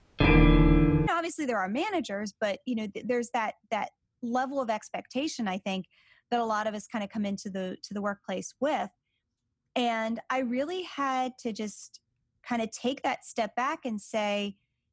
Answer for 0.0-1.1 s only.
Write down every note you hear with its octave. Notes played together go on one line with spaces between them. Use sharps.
E1 D#2 D3 E3 D7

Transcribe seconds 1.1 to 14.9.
know obviously there are managers but you know th- there's that that level of expectation i think that a lot of us kind of come into the to the workplace with. And i really had to just kind of take that step back and say